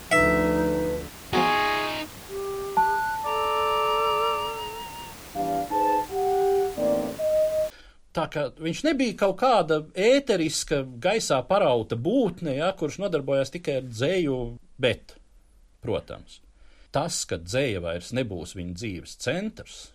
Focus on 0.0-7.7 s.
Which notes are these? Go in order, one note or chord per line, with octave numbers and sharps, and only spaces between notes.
D2 D3 F3 D#4 B4 E5
F3 B3 D#4 F4 F#4 G#4 G#5 C#6
G4
A5 F#6
A4 D5 A#5
E3 G3 B3 D4 F5
D#4 G#4 B4 C5 A5
G4 F#5
A1 A#3 C4 D#4 D5
D#5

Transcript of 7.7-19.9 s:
Tā kā viņš nebija kaut kāda ēteriska, gaisā parauta būtne, ja, kurš nodarbojās tikai ar dzēju, bet, protams, tas, ka dzēja vairs nebūs viņa dzīves centrs,